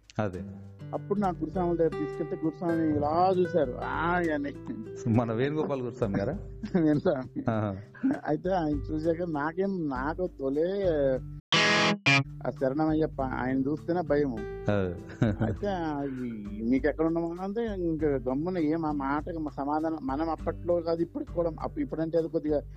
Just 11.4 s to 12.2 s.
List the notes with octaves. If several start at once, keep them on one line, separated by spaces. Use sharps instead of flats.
E3 G#3
C#3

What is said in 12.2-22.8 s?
ఆ శరణమయ్యప్ప ఆయన చూస్తేనే భయము. అయితే మీకు ఎక్కడ ఉన్నామా అంటే ఇంకా గమ్మున ఏం ఆ మాట సమాధానం మనం అప్పట్లో కాదు ఇప్పటికి కూడా ఇప్పుడంటే అది కొద్దిగా